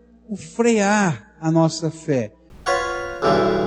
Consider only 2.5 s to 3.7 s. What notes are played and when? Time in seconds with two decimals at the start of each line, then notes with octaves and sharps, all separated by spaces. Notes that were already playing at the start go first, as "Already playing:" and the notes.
2.66 F4 B4 C#5 F#5
3.22 B1 E2 G2 D3 E3 G3